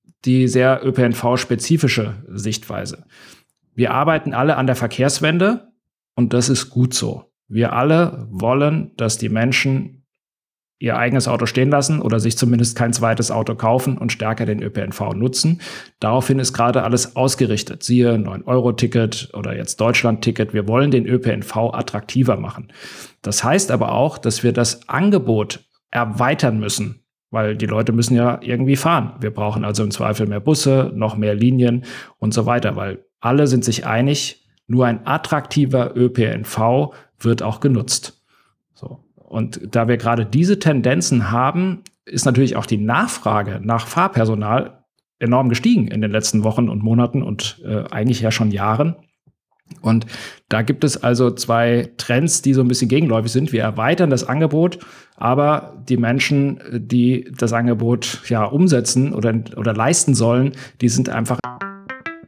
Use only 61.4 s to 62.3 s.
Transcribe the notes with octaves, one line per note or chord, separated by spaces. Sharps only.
B2
G3
C4
E4